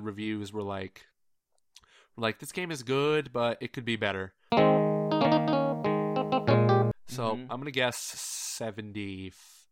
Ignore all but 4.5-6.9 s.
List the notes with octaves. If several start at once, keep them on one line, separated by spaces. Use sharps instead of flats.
A#3
D#3 G#3 C4
D#4
D#3 A#3 C#4
D#4
D#4
C#4
D#3 G#3
C4
C4
A#2 G#3 C#4
G4